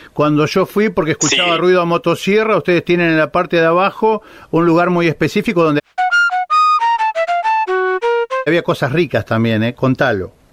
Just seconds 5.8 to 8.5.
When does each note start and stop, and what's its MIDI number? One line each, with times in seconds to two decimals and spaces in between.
5.98 6.08 78
6.11 6.30 89
6.31 6.43 78
6.50 6.79 87
6.80 6.95 82
6.99 7.10 81
7.15 7.23 76
7.28 7.43 77
7.44 7.63 81
7.67 7.97 66
8.02 8.23 70
8.31 8.40 72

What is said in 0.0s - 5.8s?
Cuando yo fui, porque escuchaba sí. ruido a motosierra, ustedes tienen en la parte de abajo un lugar muy específico donde